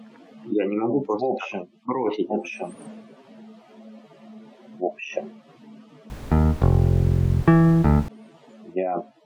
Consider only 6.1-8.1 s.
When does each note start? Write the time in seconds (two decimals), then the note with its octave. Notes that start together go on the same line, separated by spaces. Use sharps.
6.32 D#2
6.62 F1
7.48 E3
7.84 D2